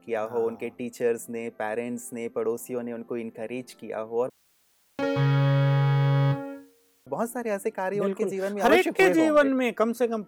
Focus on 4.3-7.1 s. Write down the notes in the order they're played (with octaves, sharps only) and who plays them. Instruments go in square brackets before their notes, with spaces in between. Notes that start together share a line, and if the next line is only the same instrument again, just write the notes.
[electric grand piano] C#4 A#4
[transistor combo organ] C#3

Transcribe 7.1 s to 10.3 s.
बहुत सारे ऐसे कार्य उनके जीवन में हर एक के जीवन में कम से कम